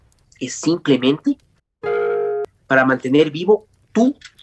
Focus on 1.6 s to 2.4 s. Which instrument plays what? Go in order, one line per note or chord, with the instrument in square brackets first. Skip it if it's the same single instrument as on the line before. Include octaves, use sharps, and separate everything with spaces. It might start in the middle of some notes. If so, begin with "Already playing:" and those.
[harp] G#4 F5 [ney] A#4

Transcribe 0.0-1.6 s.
es simplemente